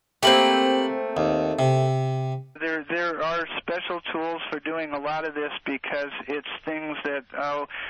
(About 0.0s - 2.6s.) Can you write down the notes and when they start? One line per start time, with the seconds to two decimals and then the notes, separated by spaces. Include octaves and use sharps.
0.23 A3 A#3 C4 G4 B5
1.17 D#2
1.59 C3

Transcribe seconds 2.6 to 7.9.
There there are special tools for doing a lot of this because it's things that oh,